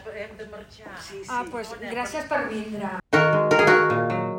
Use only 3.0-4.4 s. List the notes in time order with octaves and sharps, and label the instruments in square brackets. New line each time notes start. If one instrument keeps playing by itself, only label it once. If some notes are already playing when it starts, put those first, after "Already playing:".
[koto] D#3 F#4 A#4
G#3
D#3 A#4
G#4
D#3 F#4 A#4
A#2
F#3